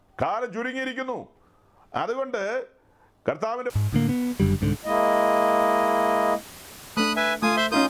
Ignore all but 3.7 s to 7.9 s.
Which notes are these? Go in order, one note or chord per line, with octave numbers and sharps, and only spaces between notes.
G#2
A2 D3 A#3
B3
F#1 F#2 D3 G3
C2 G#2 D3
G#3 A#3 E4 D#5
A3 D4 B5 D#6 F#6
B4 E5 G#5
A3 F4 G#5 D#6
C5 E5 C6
C#4 D#4 F4 A#4 D#6 G6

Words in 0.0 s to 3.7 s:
കാലം ചുരുങ്ങിയിരിക്കുന്നു. അതുകൊണ്ട് കർത്താവിന്റെ